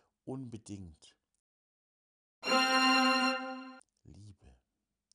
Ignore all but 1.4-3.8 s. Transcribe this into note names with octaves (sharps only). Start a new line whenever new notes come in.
C4 F6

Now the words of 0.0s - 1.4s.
unbedingt